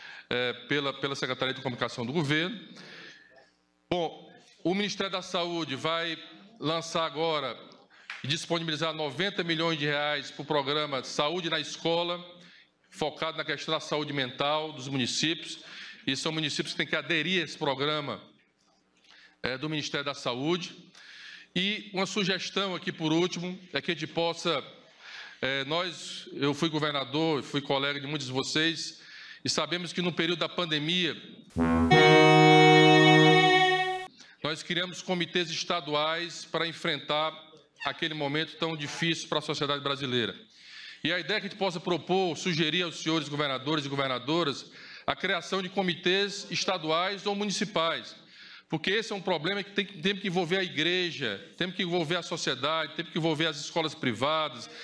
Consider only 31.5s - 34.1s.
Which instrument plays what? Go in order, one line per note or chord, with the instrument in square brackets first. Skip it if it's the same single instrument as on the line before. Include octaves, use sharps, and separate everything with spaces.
[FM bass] E2
[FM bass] D#3 [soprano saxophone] F#4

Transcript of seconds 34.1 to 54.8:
nós criamos comitês estaduais para enfrentar aquele momento tão difícil para a sociedade brasileira. E a ideia que a gente possa propor, sugerir aos senhores governadores e governadoras, a criação de comitês estaduais ou municipais, porque esse é um problema que tem, tem que envolver a igreja, tem que envolver a sociedade, tem que envolver as escolas privadas,